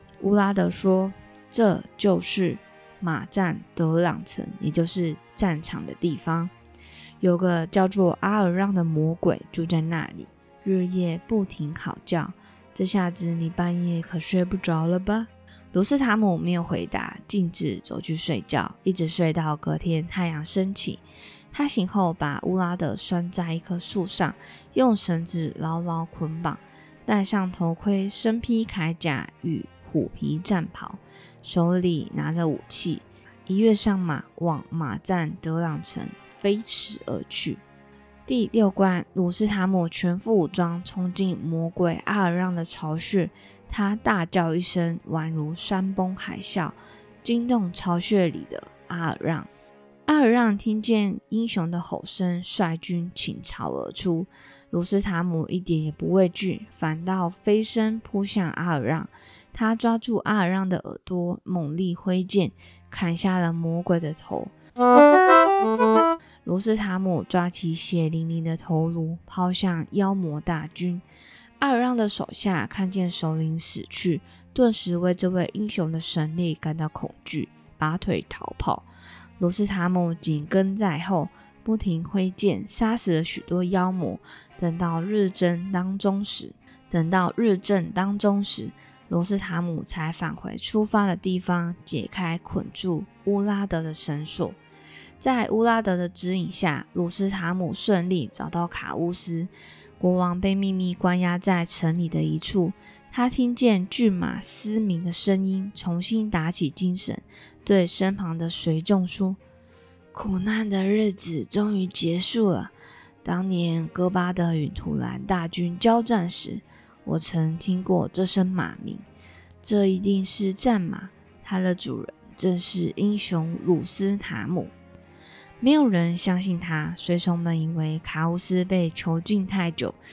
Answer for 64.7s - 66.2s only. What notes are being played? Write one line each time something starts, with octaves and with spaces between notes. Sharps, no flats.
B3
D4
F#4
E4 C5 E5
G4
A3
A3 B4
E4 A4